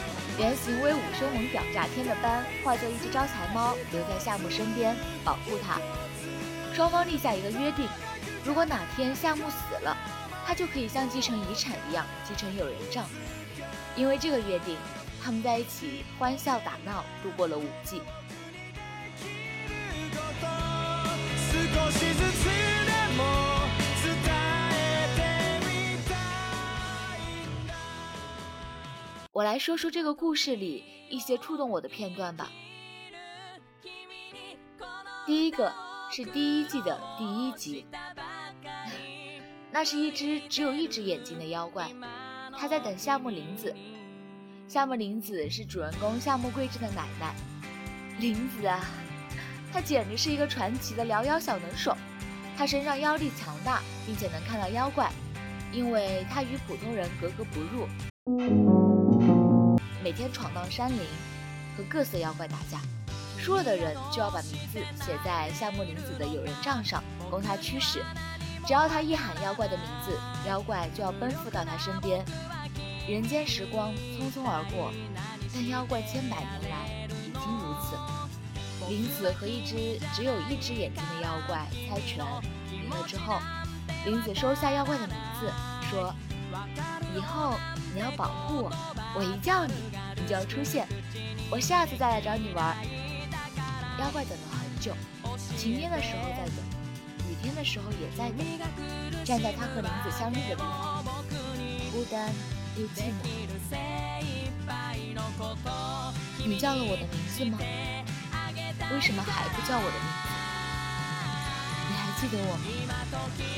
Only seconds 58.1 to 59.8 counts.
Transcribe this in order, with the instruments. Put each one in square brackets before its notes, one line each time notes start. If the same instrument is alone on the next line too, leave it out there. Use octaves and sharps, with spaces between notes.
[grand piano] B3
G#2
F#3
F#3
A#2
F3
A#2